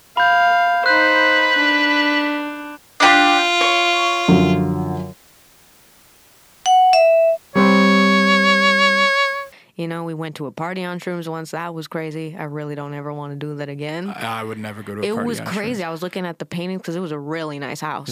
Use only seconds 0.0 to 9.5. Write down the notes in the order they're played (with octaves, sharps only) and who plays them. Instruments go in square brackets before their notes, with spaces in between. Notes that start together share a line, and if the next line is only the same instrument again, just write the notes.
[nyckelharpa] F5 [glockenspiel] B5 G6
[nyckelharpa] D#4 C5 [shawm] B4 [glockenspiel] F#6
[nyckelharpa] D4
[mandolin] D4 G4 [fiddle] F4
[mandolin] C#5
[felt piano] F#2 D3 F3
[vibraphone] F#5
E5
[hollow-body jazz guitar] G3 C4 C5 [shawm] C#5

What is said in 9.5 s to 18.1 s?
You know, we went to a party on shrooms once. That was crazy. I really don't ever want to do that again. I I would never go to a it was crazy. shrooms. I was looking at the paintings because it was a really nice house.